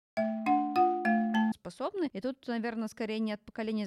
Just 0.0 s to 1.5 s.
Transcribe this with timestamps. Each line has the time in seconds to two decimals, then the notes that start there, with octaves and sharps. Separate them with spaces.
0.17 A3 E5
0.46 D4 F#5
0.76 F4 F#5
1.05 A3 F5
1.34 A3 A5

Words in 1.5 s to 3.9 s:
способны. И тут, наверное, скорее не от поколения